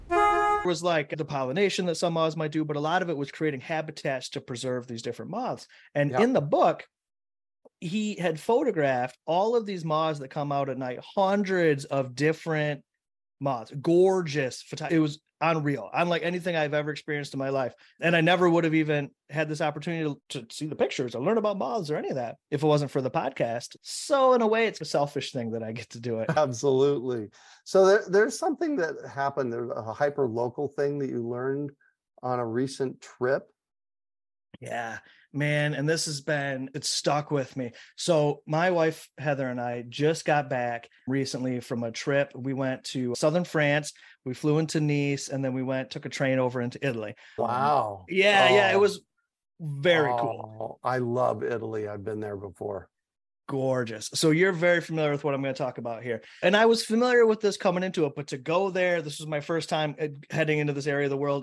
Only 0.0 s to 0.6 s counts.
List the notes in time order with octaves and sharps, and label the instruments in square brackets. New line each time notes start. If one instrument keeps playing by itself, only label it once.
[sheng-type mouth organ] F4
G#4
F4
G#4